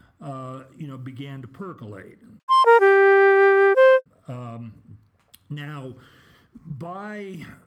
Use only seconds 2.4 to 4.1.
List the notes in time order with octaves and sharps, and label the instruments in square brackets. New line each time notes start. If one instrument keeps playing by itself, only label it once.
[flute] C6
A#4
G4
C5